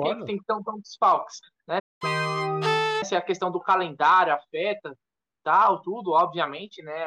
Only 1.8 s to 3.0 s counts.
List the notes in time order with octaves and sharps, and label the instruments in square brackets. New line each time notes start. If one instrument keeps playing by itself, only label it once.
[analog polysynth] D#3 G4 D#6 [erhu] C6
[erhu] A4